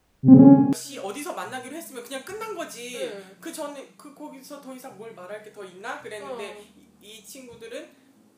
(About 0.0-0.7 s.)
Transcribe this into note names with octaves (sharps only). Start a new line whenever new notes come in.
C3
C4
C#3
C#4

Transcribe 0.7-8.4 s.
시 어디서 만나기로 했으면 그냥 끝난 거지 네. 그 전에 그 거기서 더 이상 뭘 말할 게더 있나 그랬는데 어. 이, 이 친구들은